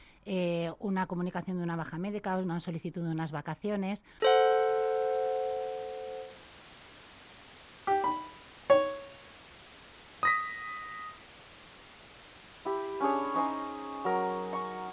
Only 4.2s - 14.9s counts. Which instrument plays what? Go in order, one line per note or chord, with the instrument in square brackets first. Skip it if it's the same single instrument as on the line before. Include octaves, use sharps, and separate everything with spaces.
[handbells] A4 C5 F#5
[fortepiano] G4
B5
C#5
[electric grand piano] D#6 A#6 B6
[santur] E4 G4
C#4 D4 G#4 C#5
C#4 D#4 C5 G#5
F#3 A#4
C#6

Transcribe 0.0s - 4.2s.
eh, una comunicación de una baja médica, una solicitud de unas vacaciones